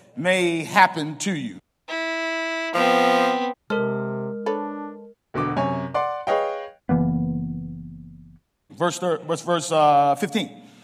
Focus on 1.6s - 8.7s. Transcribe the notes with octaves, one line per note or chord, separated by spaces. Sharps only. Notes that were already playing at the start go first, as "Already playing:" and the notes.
E4
F3 B3 C4
C3 G#3 A4 A#4 C5 F6
D4 A4 B4 C#5
E1 B2 D3 D6
F#2 C3 C#5 G#5
D5 F#5 C6 D6
G#4 B4 C#5 D#5 F5 G5
F#1 E3 A#3 B3